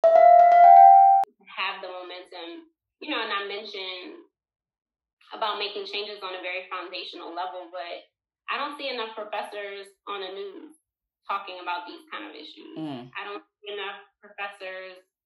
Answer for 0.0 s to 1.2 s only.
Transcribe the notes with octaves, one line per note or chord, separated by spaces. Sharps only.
E5
F5
F5
F5
G5
G5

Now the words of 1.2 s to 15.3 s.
to have the momentum. You know, and I mentioned about making changes on a very foundational level, but I don't see enough professors on the news talking about these kind of issues. Mm. I don't see enough professors,